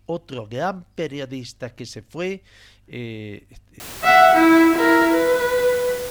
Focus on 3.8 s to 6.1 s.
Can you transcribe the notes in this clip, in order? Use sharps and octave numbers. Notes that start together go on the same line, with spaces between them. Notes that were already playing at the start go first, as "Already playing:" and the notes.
E5 F#5
E4
E4 A#4
B4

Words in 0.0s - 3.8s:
Otro gran periodista que se fue eh,